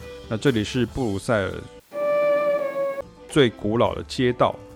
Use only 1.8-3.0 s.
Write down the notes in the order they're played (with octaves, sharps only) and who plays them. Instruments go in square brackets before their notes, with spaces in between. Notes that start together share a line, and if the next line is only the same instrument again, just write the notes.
[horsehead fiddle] D5
C#5